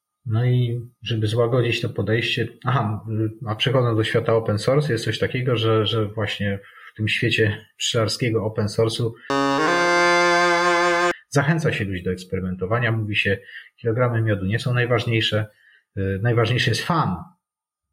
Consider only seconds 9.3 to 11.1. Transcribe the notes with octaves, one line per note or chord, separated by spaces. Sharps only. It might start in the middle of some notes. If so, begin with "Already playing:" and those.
Already playing: C#3
D#3
F3